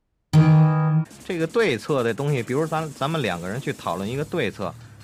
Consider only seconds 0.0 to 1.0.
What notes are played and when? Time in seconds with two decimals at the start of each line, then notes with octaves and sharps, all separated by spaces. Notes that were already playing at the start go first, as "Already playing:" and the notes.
0.33 D#3 E3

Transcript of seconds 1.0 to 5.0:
这个对策的东西，比如咱咱们两个人去讨论一个对策，